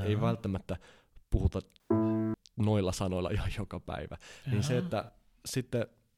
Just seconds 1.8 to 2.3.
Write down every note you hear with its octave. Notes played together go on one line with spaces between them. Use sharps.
A2